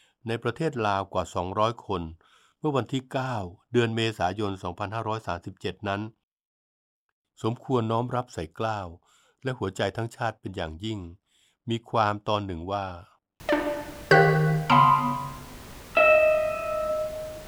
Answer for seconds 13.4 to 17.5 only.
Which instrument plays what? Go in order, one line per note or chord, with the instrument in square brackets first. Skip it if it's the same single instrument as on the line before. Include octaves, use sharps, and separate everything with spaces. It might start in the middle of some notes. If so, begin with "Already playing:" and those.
[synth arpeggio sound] D4 D5
[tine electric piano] D#3 B6 [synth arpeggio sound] G4 C5 F#6 [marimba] F5 G5 C#6
[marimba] C#3 B3 [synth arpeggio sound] F5 A5 [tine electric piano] B5 C6 D#6
[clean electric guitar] D#5 E5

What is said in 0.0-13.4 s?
ในประเทศลาวกว่า 200 คน เมื่อวันที่ 9 เดือนเมษายน 2537 นั้น สมควรน้อมรับใส่กล้าวและหัวใจทั้งชาติเป็นอย่างยิ่งมีความตอนหนึ่งว่า